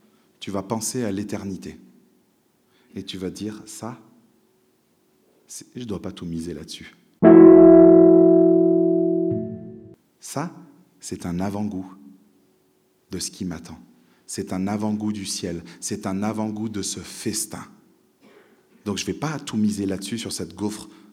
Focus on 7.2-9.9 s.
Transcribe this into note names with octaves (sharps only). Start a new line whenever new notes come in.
F3 A3 E4 F#4 E5